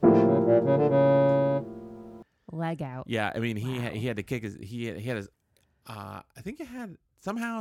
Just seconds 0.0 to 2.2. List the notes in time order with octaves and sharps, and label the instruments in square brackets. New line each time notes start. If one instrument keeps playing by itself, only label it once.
[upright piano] A2 F3 A#3 E4 G4 [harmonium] D3
[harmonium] C#3
A#2
C#3
D3
C#3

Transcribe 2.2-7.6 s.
Leg out. yeah i mean he had, he had to kick his he had, he had his uh i think he had somehow